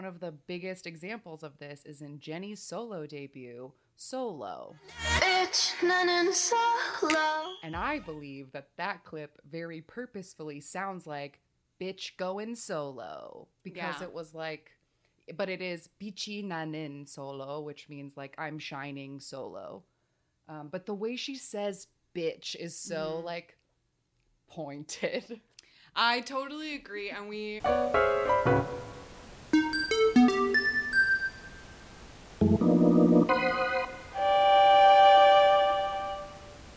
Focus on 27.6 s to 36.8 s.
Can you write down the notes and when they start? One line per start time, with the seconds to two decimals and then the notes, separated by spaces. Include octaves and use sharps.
27.64 B3 C#5 D5 F#5
27.94 G#4 C5 C#5 E5 E6 F6
28.25 C5 D5 B5
28.45 D1 C#3 F#4 B4
29.53 D#4
29.73 G6
29.91 A4
30.16 B3
30.28 G4
30.54 A6
30.93 G6
32.41 F#2 E3 G#3 A3
32.61 F3 A#3 B3 D4 D#4
33.29 C5 F#5 B5 C6 D#6
34.18 D5 G5